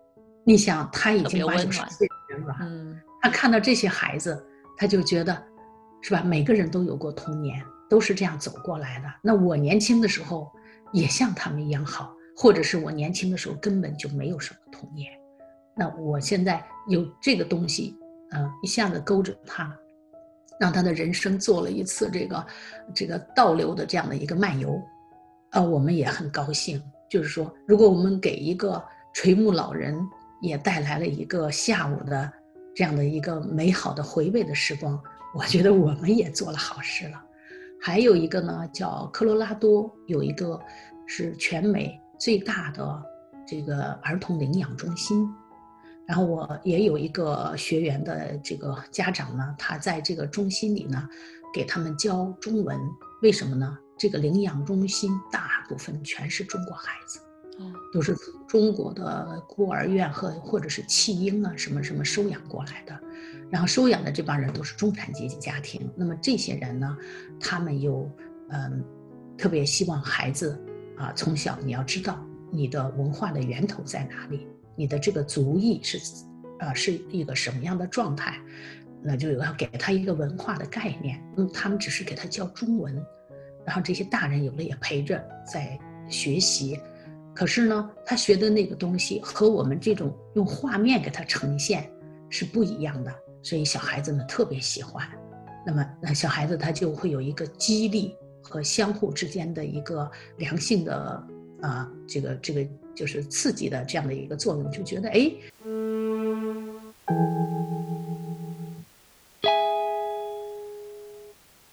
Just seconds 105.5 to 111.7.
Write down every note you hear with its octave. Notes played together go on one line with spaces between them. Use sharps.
A3
E3 F3 G#4 A4 G5 G#5
G#4 E5 G#5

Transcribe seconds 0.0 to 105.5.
你想他已经八九十岁的人了，嗯，他看到这些孩子，他就觉得，是吧？每个人都有过童年，都是这样走过来的。那我年轻的时候也像他们一样好，或者是我年轻的时候根本就没有什么童年。那我现在有这个东西，嗯，一下子勾着他，让他的人生做了一次这个这个倒流的这样的一个漫游，呃，我们也很高兴。就是说，如果我们给一个垂暮老人也带来了一个下午的这样的一个美好的回味的时光，我觉得我们也做了好事了。还有一个呢，叫科罗拉多有一个是全美最大的这个儿童领养中心。然后我也有一个学员的这个家长呢，他在这个中心里呢，给他们教中文。为什么呢？这个领养中心大部分全是中国孩子，都是中国的孤儿院和或者是弃婴啊什么什么收养过来的。然后收养的这帮人都是中产阶级家庭。那么这些人呢，他们又嗯，特别希望孩子啊，从小你要知道你的文化的源头在哪里。你的这个族裔是，呃，是一个什么样的状态？那就要给他一个文化的概念。嗯，他们只是给他教中文，然后这些大人有的也陪着在学习。可是呢，他学的那个东西和我们这种用画面给他呈现是不一样的，所以小孩子们特别喜欢。那么，那小孩子他就会有一个激励和相互之间的一个良性的啊，这个这个。就是刺激的这样的一个作用，就觉得哎，